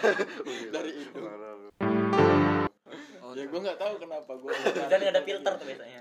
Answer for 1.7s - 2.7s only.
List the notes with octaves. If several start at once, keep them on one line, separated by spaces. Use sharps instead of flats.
A2 G3
G4
G2 D3 F3 A4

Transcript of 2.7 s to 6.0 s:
Oh, ya gue nggak tahu kenapa gue Dan ada filter tuh biasanya.